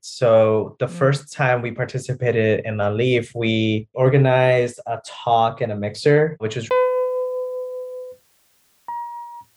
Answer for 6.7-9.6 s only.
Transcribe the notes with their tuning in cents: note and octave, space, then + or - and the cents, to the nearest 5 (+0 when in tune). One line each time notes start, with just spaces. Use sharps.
B4 +40
A#5 +30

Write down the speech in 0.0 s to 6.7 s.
So the Mm. first time we participated in LALIFF, we organized a talk and a mixer, which was